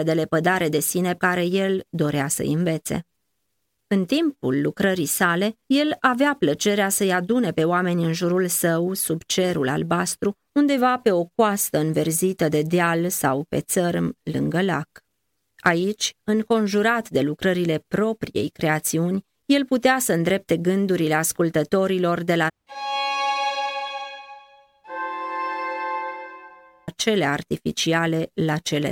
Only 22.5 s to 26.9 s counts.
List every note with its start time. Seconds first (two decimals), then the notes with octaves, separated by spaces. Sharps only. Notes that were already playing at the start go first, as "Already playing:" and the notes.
22.73 C#5 G#5
24.88 F#3 E4 C5 A5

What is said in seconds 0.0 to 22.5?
de lepădare de sine care el dorea să învețe. În timpul lucrării sale, el avea plăcerea să-i adune pe oameni în jurul său, sub cerul albastru, undeva pe o coastă înverzită de deal sau pe țărm lângă lac. Aici, înconjurat de lucrările propriei creațiuni, el putea să îndrepte gândurile ascultătorilor de la